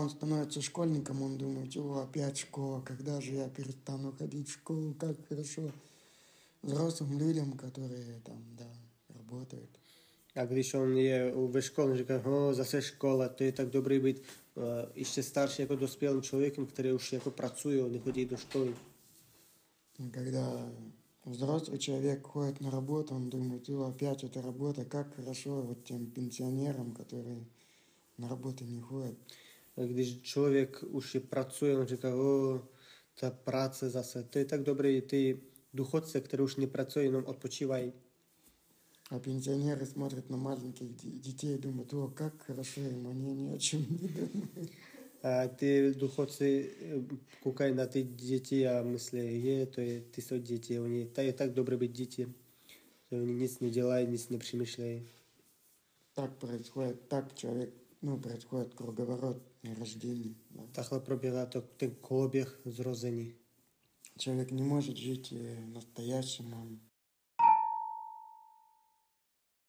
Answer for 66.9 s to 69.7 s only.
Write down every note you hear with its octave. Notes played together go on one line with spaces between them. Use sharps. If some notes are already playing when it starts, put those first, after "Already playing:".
A5 A#5